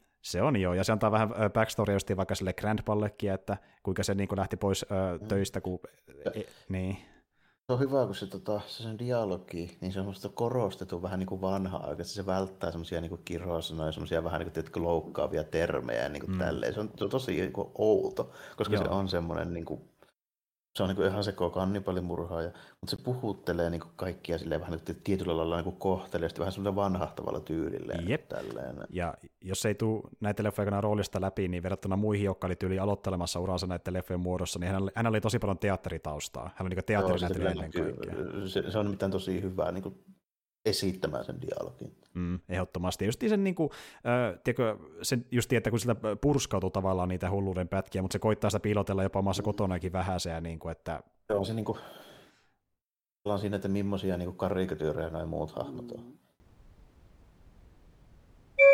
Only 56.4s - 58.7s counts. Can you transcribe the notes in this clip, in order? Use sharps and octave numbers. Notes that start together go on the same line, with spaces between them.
C#5 D7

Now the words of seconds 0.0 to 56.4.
Se on jo, ja se antaa vähän backstory vaikka sille Grandpallekin, että kuinka se niin kuin lähti pois ö, mm. töistä, kun... E, niin. Se on hyvä, kun se, tota, se sen dialogi, niin se on semmoista korostettu vähän niin kuin vanhaa aikaa, se välttää semmoisia niin kirosanoja, semmoisia vähän niin kuin, loukkaavia termejä niin kuin mm. tälleen. Se on, se on tosi niin kuin, outo, koska Joo. se on semmoinen niin kuin, se on niin ihan se kannibalimurhaaja, mutta se puhuttelee niin kaikkia silleen vähän niin tietyllä lailla niin kohteliasti, vähän semmoinen vanhahtavalla tyylillä. Jep. Tälleen. Ja jos ei tule näitä leffoja roolista läpi, niin verrattuna muihin, jotka oli tyyli aloittelemassa uransa näiden leffojen muodossa, niin hän, hän oli tosi paljon teatteritaustaa. Hän oli niin teatterinäyttelijä ennen kaikkea. Se, se, on mitään tosi hyvää niin kuin esittämään sen dialogin. Mm, ehdottomasti. Just sen, niin kuin, äh, tiedätkö, sen just että kun siltä purskautuu tavallaan niitä hulluuden pätkiä, mutta se koittaa sitä piilotella jopa omassa mm. kotonakin vähäsen. Niin kuin, että... Joo, se niin kuin, ollaan siinä, että millaisia niin karikatyyrejä noin muut hahmot on.